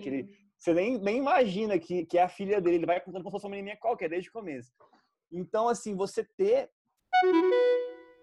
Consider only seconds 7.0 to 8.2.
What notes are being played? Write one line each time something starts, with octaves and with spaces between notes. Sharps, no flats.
F#5
F#4
E4
F#4
B4